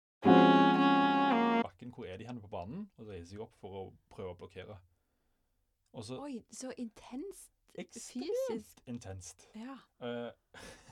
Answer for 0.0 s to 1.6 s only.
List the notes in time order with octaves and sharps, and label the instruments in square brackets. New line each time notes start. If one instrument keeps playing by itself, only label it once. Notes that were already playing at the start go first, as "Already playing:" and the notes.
[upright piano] F3 G#3 C4 F#4 C5 [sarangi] C#4
[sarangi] C#4
A#3